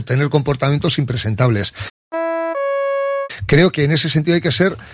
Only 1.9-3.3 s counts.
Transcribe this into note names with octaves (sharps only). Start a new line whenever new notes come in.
E4
C#5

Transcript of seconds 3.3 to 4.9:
Creo que en ese sentido hay que ser